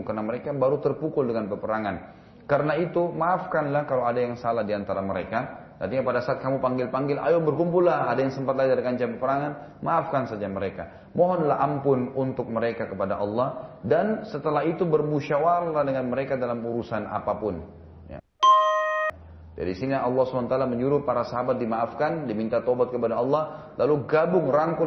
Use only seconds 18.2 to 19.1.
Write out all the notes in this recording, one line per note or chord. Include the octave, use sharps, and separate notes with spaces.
D#5 C6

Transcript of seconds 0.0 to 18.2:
karena mereka baru terpukul dengan peperangan. Karena itu, maafkanlah kalau ada yang salah di antara mereka Artinya pada saat kamu panggil-panggil, ayo berkumpullah. Ada yang sempat lagi dari kancah peperangan, maafkan saja mereka. Mohonlah ampun untuk mereka kepada Allah. Dan setelah itu bermusyawarah dengan mereka dalam urusan apa pun.